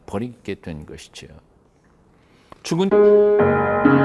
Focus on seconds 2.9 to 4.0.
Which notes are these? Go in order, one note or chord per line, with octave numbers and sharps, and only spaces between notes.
G#3
F#1
C#3